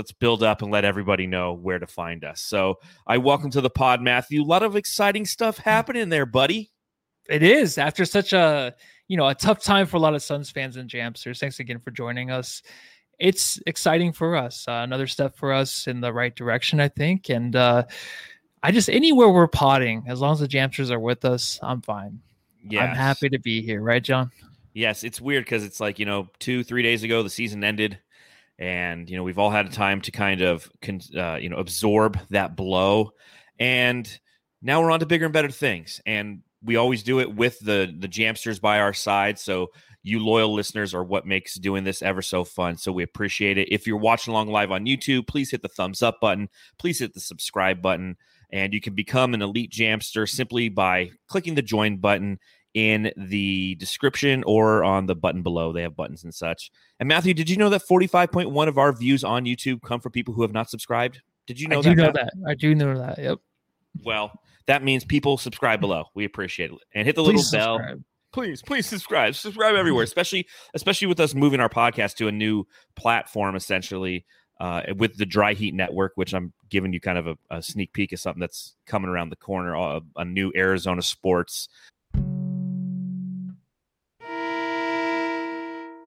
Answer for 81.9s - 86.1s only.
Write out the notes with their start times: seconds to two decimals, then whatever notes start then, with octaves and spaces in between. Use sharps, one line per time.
82.14 C#3 F#3
84.25 E4 A#4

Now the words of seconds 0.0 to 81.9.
Let's build up and let everybody know where to find us. So, I welcome to the pod, Matthew. A lot of exciting stuff happening there, buddy. It is after such a you know a tough time for a lot of Suns fans and Jamsters. Thanks again for joining us. It's exciting for us. Uh, another step for us in the right direction, I think. And uh, I just anywhere we're potting, as long as the Jamsters are with us, I'm fine. Yeah, I'm happy to be here. Right, John? Yes, it's weird because it's like you know, two three days ago the season ended, and you know we've all had time to kind of uh, you know absorb that blow, and now we're on to bigger and better things. And we always do it with the the jamsters by our side. So you loyal listeners are what makes doing this ever so fun. So we appreciate it. If you're watching along live on YouTube, please hit the thumbs up button. Please hit the subscribe button. And you can become an elite jamster simply by clicking the join button in the description or on the button below. They have buttons and such. And Matthew, did you know that 45.1 of our views on YouTube come from people who have not subscribed? Did you know I that? I do know that. I do know that. Yep. Well, that means people subscribe below. We appreciate it. And hit the please little subscribe. bell. Please, please subscribe. Subscribe everywhere, especially especially with us moving our podcast to a new platform essentially. Uh, with the Dry Heat Network, which I'm giving you kind of a, a sneak peek of something that's coming around the corner, a, uh, a new Arizona sports